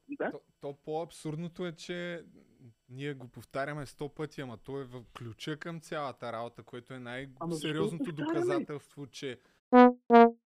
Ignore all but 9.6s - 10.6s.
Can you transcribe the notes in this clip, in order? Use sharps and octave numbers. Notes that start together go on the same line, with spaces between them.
B3
A#3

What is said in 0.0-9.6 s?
Да? то, то по-абсурдното е, че ние го повтаряме сто пъти, ама то е в ключа към цялата работа, което е най-сериозното доказателство, че